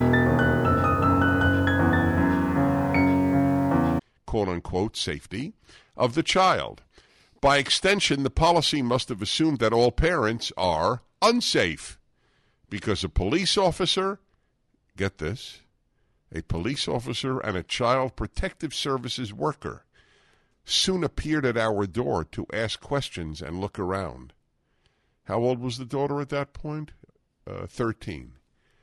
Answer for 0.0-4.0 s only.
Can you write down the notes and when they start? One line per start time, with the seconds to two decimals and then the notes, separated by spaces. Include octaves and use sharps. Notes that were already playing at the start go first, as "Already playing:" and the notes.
Already playing: E1 B2 B6
0.13 A6
0.26 D#2
0.39 F#6
0.65 F#1 E6
0.84 D#6
1.02 F#2 E6
1.21 F#6
1.41 F#1 F#6
1.67 G#6
1.79 E2
1.93 A6
2.17 F#2
2.56 C#3
2.94 F#2 C#7
3.33 C#3
3.71 E2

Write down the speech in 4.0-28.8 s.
quote unquote, safety of the child. By extension, the policy must have assumed that all parents are unsafe because a police officer, get this, a police officer and a child protective services worker soon appeared at our door to ask questions and look around. How old was the daughter at that point? Uh, 13.